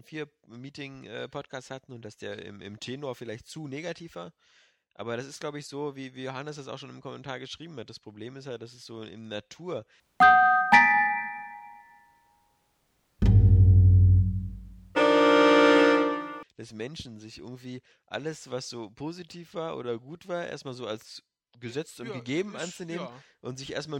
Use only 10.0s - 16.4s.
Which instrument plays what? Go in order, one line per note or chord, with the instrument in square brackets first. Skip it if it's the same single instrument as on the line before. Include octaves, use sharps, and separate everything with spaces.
[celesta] F#5 D#6 G6
G#5 A#5 A6 B6 D7
[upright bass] G#1 F#2
[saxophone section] D#3 F3 D4 D5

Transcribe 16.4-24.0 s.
des Menschen sich irgendwie alles, was so positiv war oder gut war, erstmal so als gesetzt und ja, gegeben ist, anzunehmen ja. und sich erstmal